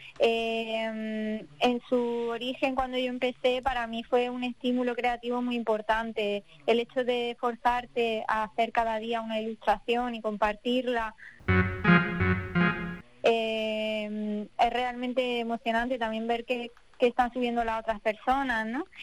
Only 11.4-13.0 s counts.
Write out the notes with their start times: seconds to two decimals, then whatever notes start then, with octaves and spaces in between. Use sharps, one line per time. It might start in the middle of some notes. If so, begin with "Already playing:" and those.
11.48 F#2
11.84 F3 G#3
12.20 F#2
12.55 F3
12.61 G#3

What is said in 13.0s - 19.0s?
eh, es realmente emocionante también ver que, que, están subiendo las otras personas, ¿no?